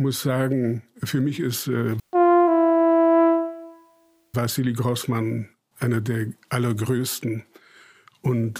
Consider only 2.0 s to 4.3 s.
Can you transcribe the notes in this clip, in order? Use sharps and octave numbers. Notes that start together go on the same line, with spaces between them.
F4
E4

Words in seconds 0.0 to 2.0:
muss sagen, für mich ist äh,